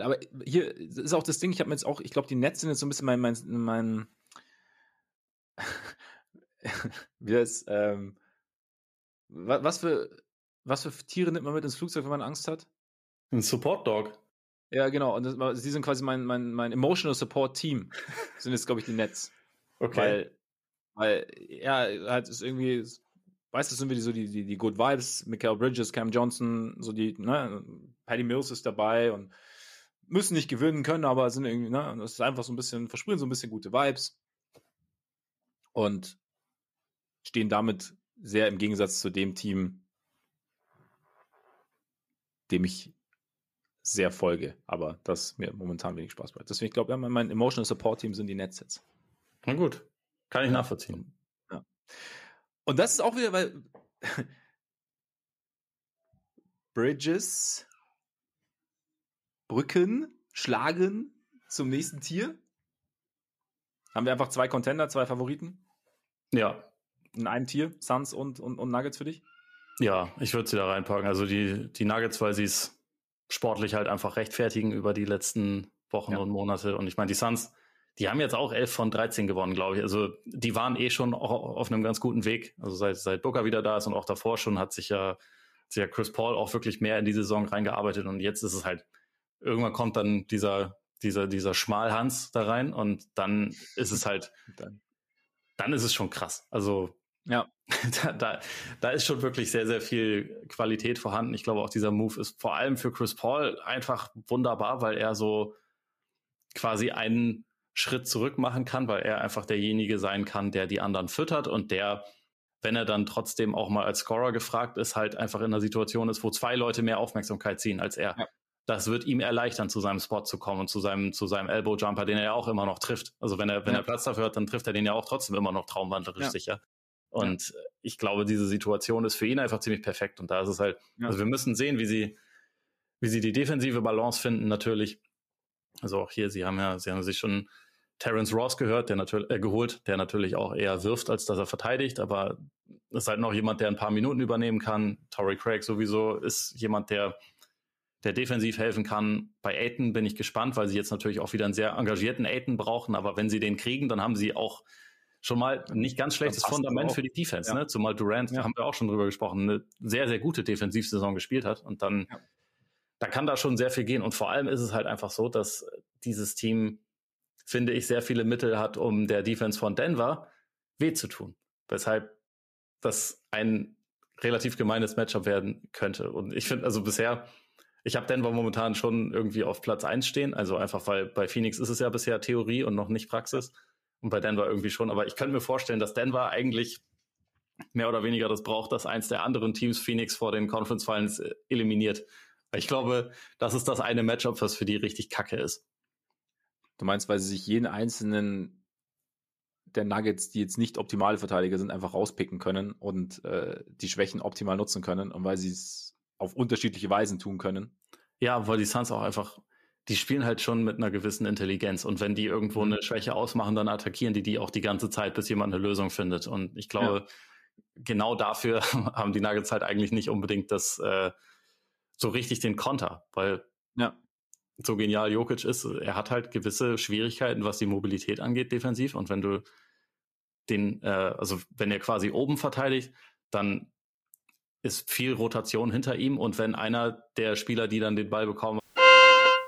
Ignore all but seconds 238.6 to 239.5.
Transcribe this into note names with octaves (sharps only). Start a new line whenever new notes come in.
C5 F6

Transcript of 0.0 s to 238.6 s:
Aber hier ist auch das Ding. Ich habe mir jetzt auch, ich glaube, die Netz sind jetzt so ein bisschen mein mein, mein wie das ähm, was für was für Tiere nimmt man mit ins Flugzeug, wenn man Angst hat? Ein Support Dog. Ja, genau. Und das, sie sind quasi mein, mein, mein Emotional Support Team. sind jetzt, glaube ich, die Nets. Okay. Weil weil, ja, halt ist irgendwie, weißt du, sind wir so die, die, die Good Vibes, Michael Bridges, Cam Johnson, so die, ne, Paddy Mills ist dabei und müssen nicht gewinnen können, aber sind irgendwie, ne, das ist einfach so ein bisschen, versprühen so ein bisschen gute Vibes und stehen damit sehr im Gegensatz zu dem Team, dem ich sehr folge, aber das mir momentan wenig Spaß macht. Deswegen, ich glaube, mein Emotional Support Team sind die Nets jetzt. Na gut. Kann ich nachvollziehen. Ja. Und das ist auch wieder, weil Bridges, Brücken schlagen zum nächsten Tier. Haben wir einfach zwei Contender, zwei Favoriten? Ja. In einem Tier, Suns und, und, und Nuggets für dich? Ja, ich würde sie da reinpacken. Also die, die Nuggets, weil sie es sportlich halt einfach rechtfertigen über die letzten Wochen ja. und Monate. Und ich meine, die Suns, die haben jetzt auch 11 von 13 gewonnen, glaube ich. Also die waren eh schon auf einem ganz guten Weg. Also seit, seit Booker wieder da ist und auch davor schon hat sich ja, sich ja Chris Paul auch wirklich mehr in die Saison reingearbeitet. Und jetzt ist es halt, irgendwann kommt dann dieser, dieser, dieser Schmalhans da rein und dann ist es halt, dann, dann ist es schon krass. Also ja, da, da, da ist schon wirklich sehr, sehr viel Qualität vorhanden. Ich glaube auch dieser Move ist vor allem für Chris Paul einfach wunderbar, weil er so quasi einen Schritt zurück machen kann, weil er einfach derjenige sein kann, der die anderen füttert und der, wenn er dann trotzdem auch mal als Scorer gefragt ist, halt einfach in einer Situation ist, wo zwei Leute mehr Aufmerksamkeit ziehen als er. Ja. Das wird ihm erleichtern, zu seinem Spot zu kommen und zu seinem, zu seinem Elbow Jumper, den er ja auch immer noch trifft. Also wenn er, wenn ja. er Platz dafür hat, dann trifft er den ja auch trotzdem immer noch traumwandlerisch ja. sicher. Und ich glaube, diese Situation ist für ihn einfach ziemlich perfekt. Und da ist es halt, also wir müssen sehen, wie sie, wie sie die defensive Balance finden, natürlich. Also auch hier, sie haben ja, sie haben sich schon Terence Ross gehört, der natürlich äh, geholt, der natürlich auch eher wirft, als dass er verteidigt, aber ist halt noch jemand, der ein paar Minuten übernehmen kann. Torrey Craig sowieso ist jemand, der der defensiv helfen kann. Bei Aiton bin ich gespannt, weil sie jetzt natürlich auch wieder einen sehr engagierten Aiton brauchen, aber wenn sie den kriegen, dann haben sie auch schon mal nicht ganz schlechtes Fundament für die Defense, ja. ne? Zumal Durant, ja. haben wir auch schon drüber gesprochen, eine sehr, sehr gute Defensivsaison gespielt hat und dann ja da kann da schon sehr viel gehen. Und vor allem ist es halt einfach so, dass dieses Team, finde ich, sehr viele Mittel hat, um der Defense von Denver weh zu tun. Weshalb das ein relativ gemeines Matchup werden könnte. Und ich finde, also bisher, ich habe Denver momentan schon irgendwie auf Platz eins stehen. Also einfach, weil bei Phoenix ist es ja bisher Theorie und noch nicht Praxis. Und bei Denver irgendwie schon. Aber ich könnte mir vorstellen, dass Denver eigentlich mehr oder weniger das braucht, dass eins der anderen Teams Phoenix vor den Conference Finals äh, eliminiert. Ich glaube, das ist das eine Matchup, was für die richtig kacke ist. Du meinst, weil sie sich jeden einzelnen der Nuggets, die jetzt nicht optimale Verteidiger sind, einfach rauspicken können und äh, die Schwächen optimal nutzen können und weil sie es auf unterschiedliche Weisen tun können. Ja, weil die Suns auch einfach, die spielen halt schon mit einer gewissen Intelligenz und wenn die irgendwo mhm. eine Schwäche ausmachen, dann attackieren die die auch die ganze Zeit, bis jemand eine Lösung findet. Und ich glaube, ja genau dafür haben die Nuggets halt eigentlich nicht unbedingt das äh, so richtig den Konter, weil ja. So genial Jokic ist, er hat halt gewisse Schwierigkeiten, was die Mobilität angeht, defensiv. Und wenn du den, äh, also wenn er quasi oben verteidigt, dann ist viel Rotation hinter ihm und wenn einer der Spieler, die dann den Ball bekommen,